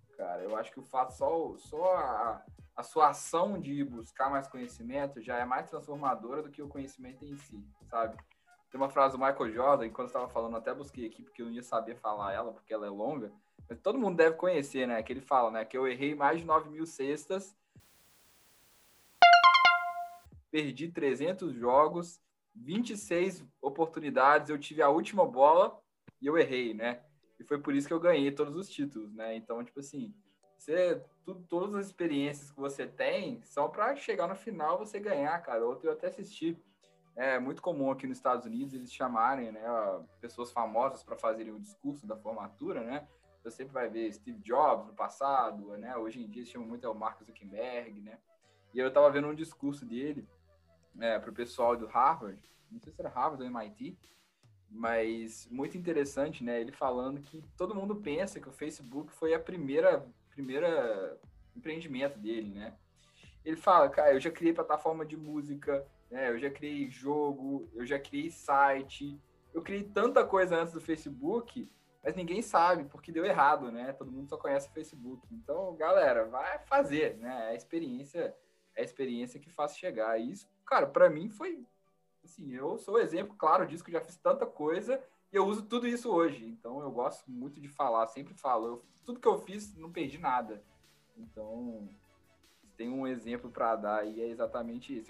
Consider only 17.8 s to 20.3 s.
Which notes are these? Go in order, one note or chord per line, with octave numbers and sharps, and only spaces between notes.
F5
F6
C6
C6
F5